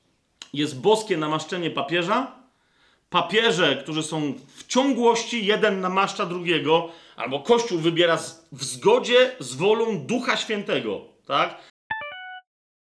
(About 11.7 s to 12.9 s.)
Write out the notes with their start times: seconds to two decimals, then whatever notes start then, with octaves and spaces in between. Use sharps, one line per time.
11.91 A5
12.01 D5
12.12 F#5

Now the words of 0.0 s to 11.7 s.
jest boskie namaszczenie papieża. Papieże, którzy są w ciągłości, jeden namaszcza drugiego, albo Kościół wybiera w zgodzie z wolą Ducha Świętego, tak?